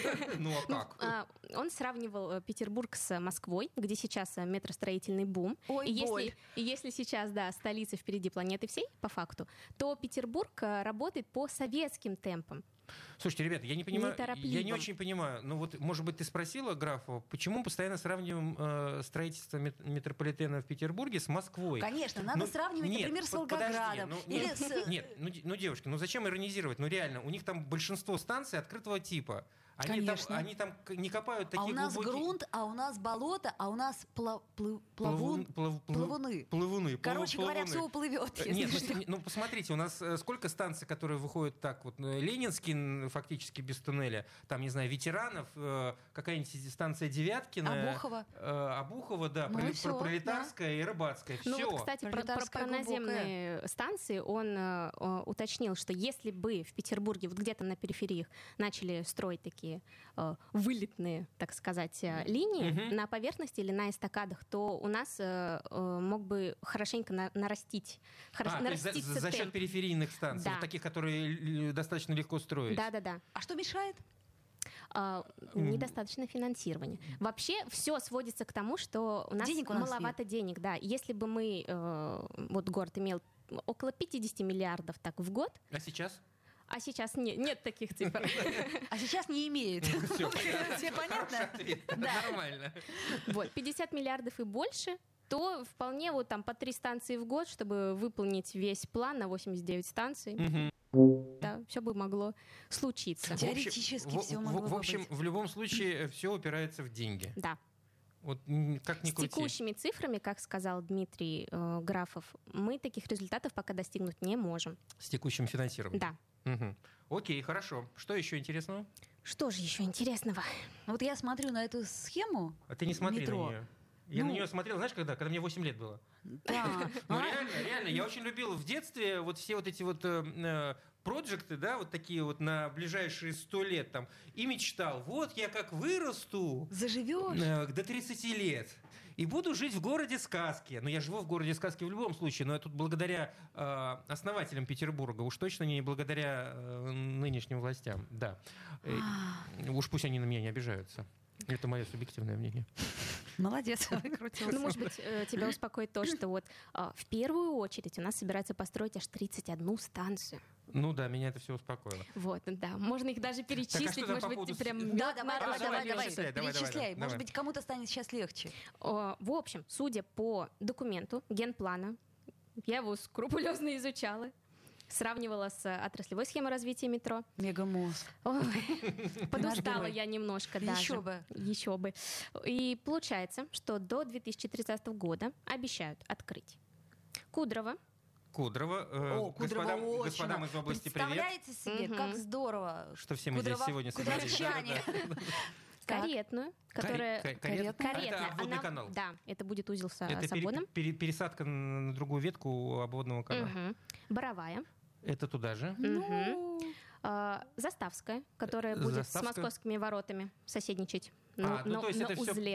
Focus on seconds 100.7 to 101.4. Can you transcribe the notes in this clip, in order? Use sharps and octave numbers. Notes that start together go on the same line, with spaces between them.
C3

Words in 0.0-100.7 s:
Ну а Ну, как? а, Он сравнивал э, Петербург с Москвой, где сейчас э, метростроительный бум. Ой, и, если, и если сейчас, да, столица впереди планеты всей, по факту, то Петербург э, работает по советским темпам. Слушайте, ребята, я не понимаю, Неторопливо. я не очень понимаю. Ну вот, может быть, ты спросила Графова, почему мы постоянно сравниваем э, строительство мет- метрополитена в Петербурге с Москвой? Конечно, надо Ну, сравнивать, нет, например, с подожди, Волгоградом. ну, или нет, с... нет, ну, ну, девушки, ну зачем иронизировать? Ну реально, у них там большинство станций открытого типа. Они там, Конечно. они там не копают А такие у нас глубокие... грунт, а у нас болото, а у нас пла- плы- Плавун- плавун, плав- плав- плавуны. Плавуны. Короче плав- говоря, плавуны. все уплывет. Э, Нет, ну, что. ну посмотрите, у нас э, сколько станций, которые выходят так вот, э, Ленинский фактически без туннеля, там, не знаю, ветеранов, какая-нибудь станция Девяткина. Обухова. э, Обухова, да, Ну и Проле- всё, Пролетарская и Рыбацкая. Ну Все. вот, кстати, про, про- про наземные станции он э, уточнил, что если бы в Петербурге, вот где-то на перифериях, начали строить такие э, вылетные, так сказать, э, линии Мгм. на поверхности или на эстакадах, то у нас э, э, мог бы хорошенько на- нарастить, А, то есть за, нараститься за счет темп. периферийных станций, Да. вот таких, которые достаточно легко строить. Да-да-да. А что мешает? А, недостаточно финансирования. Вообще все сводится к тому, что у нас, Денег у нас маловато денег. Да, если бы мы э, вот город имел около 50 миллиардов так в год, А сейчас? А сейчас не- нет таких цифр. А сейчас не имеет. Все, Все понятно? Нормально. Вот 50 миллиардов и больше то вполне вот там по три станции в год, чтобы выполнить весь план на 89 станций, Мгм.